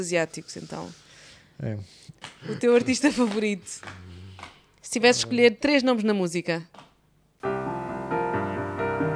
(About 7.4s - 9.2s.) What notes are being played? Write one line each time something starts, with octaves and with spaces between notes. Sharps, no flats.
C2 G4
F3
C2
F3 A#4
G2
G2
C2 A#4
D#3